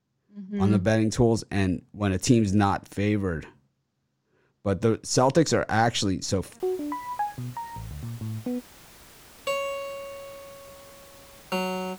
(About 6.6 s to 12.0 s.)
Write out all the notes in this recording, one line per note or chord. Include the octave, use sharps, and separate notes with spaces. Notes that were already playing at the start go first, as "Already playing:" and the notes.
F#4
D4
B5
G#5
B2
A#5
A1
D2
A#2
A2
B3
C#5
F#3